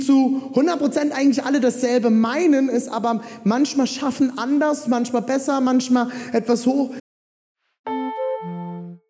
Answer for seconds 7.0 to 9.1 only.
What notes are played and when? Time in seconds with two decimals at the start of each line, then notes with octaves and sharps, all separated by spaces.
7.87 C4 A4
8.17 C5
8.42 F3